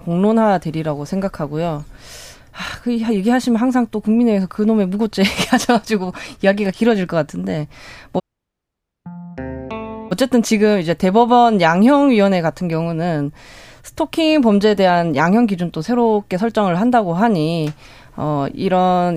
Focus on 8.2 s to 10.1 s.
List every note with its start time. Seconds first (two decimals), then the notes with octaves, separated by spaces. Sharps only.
9.06 F3
9.38 D#2 C3
9.71 G#1 A3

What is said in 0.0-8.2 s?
공론화되리라고 생각하고요. 아, 그 얘기하시면 항상 또 국민회에서 그놈의 무고죄 얘기하셔가지고 이야기가 길어질 것 같은데 뭐